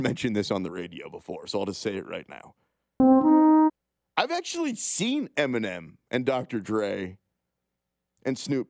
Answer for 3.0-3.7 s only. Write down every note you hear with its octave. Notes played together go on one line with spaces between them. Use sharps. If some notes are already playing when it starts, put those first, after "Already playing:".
Already playing: C4
D#4